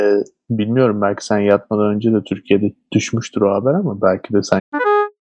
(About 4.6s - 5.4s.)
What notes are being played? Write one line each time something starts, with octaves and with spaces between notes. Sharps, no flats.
D4
B4
G#4